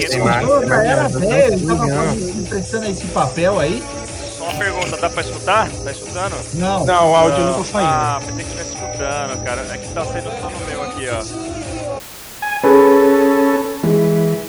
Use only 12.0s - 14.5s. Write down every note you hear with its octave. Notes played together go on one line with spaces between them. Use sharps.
G#5
C#4 G#4 A4 B4
E3 G#3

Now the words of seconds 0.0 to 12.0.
Pô, já era velho, ele tava Não. emprestando esse papel aí. Só uma pergunta, dá pra escutar? Tá escutando? Não. Não, o áudio não tá saindo. Ah, pensei que estivesse escutando, cara. É que tá saindo só no meu aqui, ó.